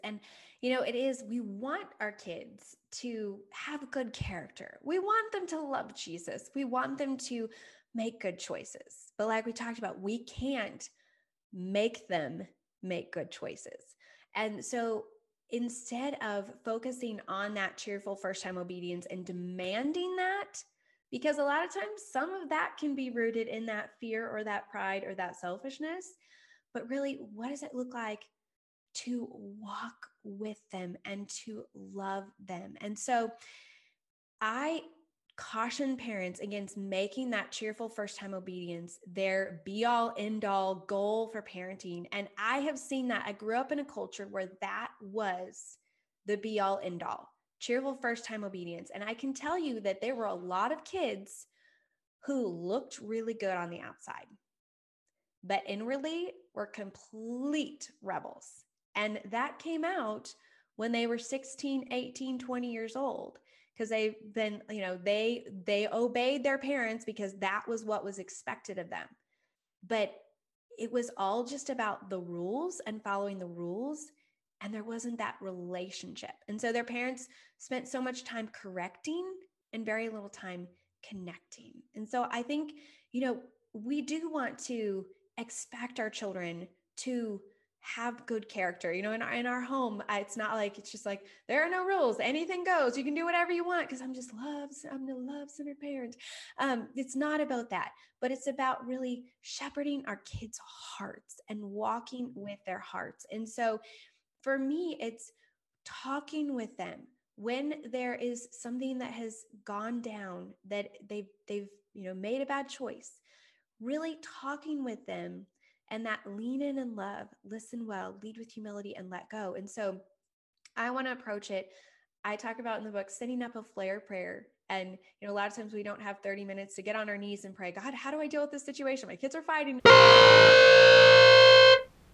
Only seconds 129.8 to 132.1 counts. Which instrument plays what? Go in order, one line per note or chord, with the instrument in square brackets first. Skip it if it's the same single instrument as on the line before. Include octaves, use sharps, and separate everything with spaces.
[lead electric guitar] A#4 C5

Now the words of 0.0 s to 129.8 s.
And, you know, it is, we want our kids to have good character. We want them to love Jesus. We want them to make good choices. But, like we talked about, we can't make them make good choices. And so, instead of focusing on that cheerful first time obedience and demanding that, because a lot of times some of that can be rooted in that fear or that pride or that selfishness. But really, what does it look like to walk with them and to love them. And so I caution parents against making that cheerful first time obedience their be all end all goal for parenting. And I have seen that. I grew up in a culture where that was the be all end all cheerful first time obedience. And I can tell you that there were a lot of kids who looked really good on the outside, but inwardly were complete rebels. And that came out when they were 16, 18, 20 years old because they've been, you know, they they obeyed their parents because that was what was expected of them. But it was all just about the rules and following the rules and there wasn't that relationship. And so their parents spent so much time correcting and very little time connecting. And so I think, you know, we do want to expect our children to have good character. You know, in our, in our home, it's not like it's just like there are no rules, anything goes. You can do whatever you want because I'm just love. I'm the love centered parent. Um, it's not about that, but it's about really shepherding our kids' hearts and walking with their hearts. And so, for me, it's talking with them when there is something that has gone down that they've they've you know made a bad choice. Really talking with them and that lean in and love, listen well, lead with humility, and let go. And so I want to approach it. I talk about in the book setting up a flare prayer. And you know, a lot of times we don't have 30 minutes to get on our knees and pray, God, how do I deal with this situation? My kids are fighting